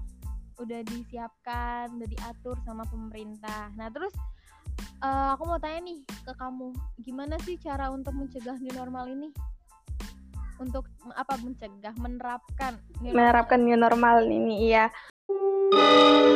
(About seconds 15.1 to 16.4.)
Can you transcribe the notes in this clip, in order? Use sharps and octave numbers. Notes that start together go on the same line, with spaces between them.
G4
G#3 D4 B4 D#6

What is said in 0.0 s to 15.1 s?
udah disiapkan udah diatur sama pemerintah nah terus uh, aku mau tanya nih ke kamu gimana sih cara untuk mencegah new normal ini untuk apa mencegah menerapkan new menerapkan new normal ini iya.